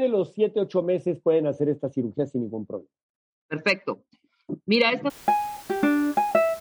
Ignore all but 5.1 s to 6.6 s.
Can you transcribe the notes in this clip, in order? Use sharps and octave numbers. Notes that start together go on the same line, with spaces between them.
G#5
G4
D4
G#5
E5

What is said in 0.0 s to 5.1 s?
de los 7, 8 meses pueden hacer esta cirugía sin ningún problema. Perfecto. Mira, esta